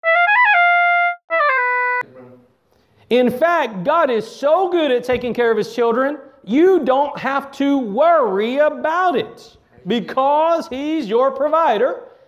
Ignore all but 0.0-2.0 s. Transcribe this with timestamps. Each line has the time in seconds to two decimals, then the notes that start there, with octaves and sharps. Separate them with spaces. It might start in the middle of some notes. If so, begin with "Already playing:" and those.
0.05 E5
0.15 F5
0.27 G#5
0.36 B5
0.46 G#5
0.54 F5
1.31 E5
1.40 D5
1.49 C5
1.58 B4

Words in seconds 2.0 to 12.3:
In fact, God is so good at taking care of His children, you don't have to worry about it because He's your provider,